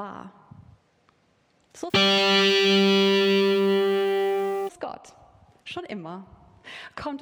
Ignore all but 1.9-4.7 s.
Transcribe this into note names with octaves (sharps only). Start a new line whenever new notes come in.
G4 D5